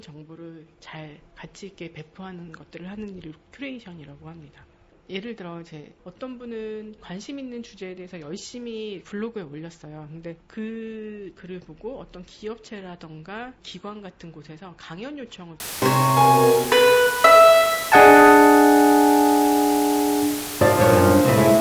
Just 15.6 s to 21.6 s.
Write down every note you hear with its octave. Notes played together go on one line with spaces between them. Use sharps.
C3 C5 C#5
B2 A#4 G#5
B4
E5
D4 G#4 D#5 F#5 G#5 A5
G#2 F3 D5
B1 G2 A#2 C#5
F#2
C2 A2 C4 B4
G#3 E4